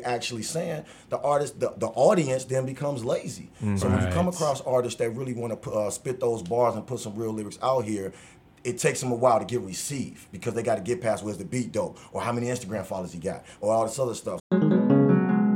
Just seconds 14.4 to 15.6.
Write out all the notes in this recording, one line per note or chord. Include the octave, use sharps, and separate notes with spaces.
F#3 G#3
D#3
B2 F#3
C#3 C#4
F#3
G#3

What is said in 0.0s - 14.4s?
actually saying, the artist, the, the audience then becomes lazy. So when you come across artists that really want to uh, spit those bars and put some real lyrics out here, it takes them a while to get received because they got to get past where's the beat dope or how many Instagram followers he got or all this other stuff.